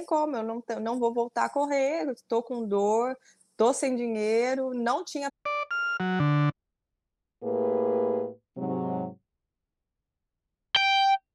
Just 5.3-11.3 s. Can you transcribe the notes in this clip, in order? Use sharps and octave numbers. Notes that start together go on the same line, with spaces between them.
D5
F6
F#3
D3
A2 A#3 G4 G#4 B4
G#2 C3 F#3
G5